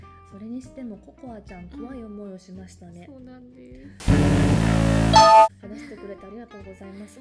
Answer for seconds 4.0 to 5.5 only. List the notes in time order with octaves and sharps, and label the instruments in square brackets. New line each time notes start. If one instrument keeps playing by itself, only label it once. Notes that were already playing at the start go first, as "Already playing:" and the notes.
[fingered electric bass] G#1 F#2 D3
A1
[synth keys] E5 A5 D#6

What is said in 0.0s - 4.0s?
それにしてもココアちゃん怖い思いをしましたね、そうなんです。